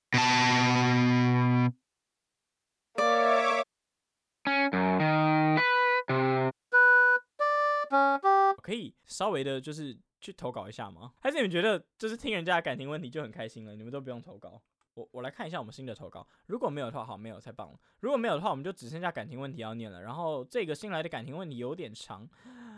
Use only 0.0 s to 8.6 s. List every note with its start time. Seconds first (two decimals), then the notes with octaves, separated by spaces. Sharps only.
0.14 B2 A5
2.98 A#3 C#5 D5 E5 D6
4.47 C#4
4.73 F#2
5.00 D#3
5.57 B4
6.09 C3
6.73 B4
7.40 D5
7.92 C#4
8.24 G4